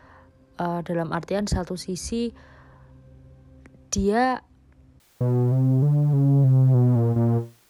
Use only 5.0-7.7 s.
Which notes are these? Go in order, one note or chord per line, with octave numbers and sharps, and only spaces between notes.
B2
C3
D3
C#3
C3
B2
A#2
A#2